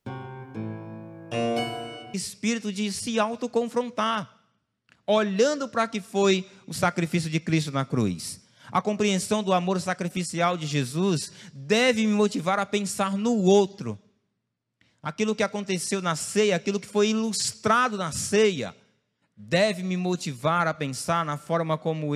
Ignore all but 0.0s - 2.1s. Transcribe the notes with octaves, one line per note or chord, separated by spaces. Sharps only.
C3 F#4
A2 E3
A#2
D3 E4 F#5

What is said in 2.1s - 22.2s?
espírito de se autoconfrontar, olhando para que foi o sacrifício de Cristo na cruz. A compreensão do amor sacrificial de Jesus deve me motivar a pensar no outro. Aquilo que aconteceu na ceia, aquilo que foi ilustrado na ceia, deve me motivar a pensar na forma como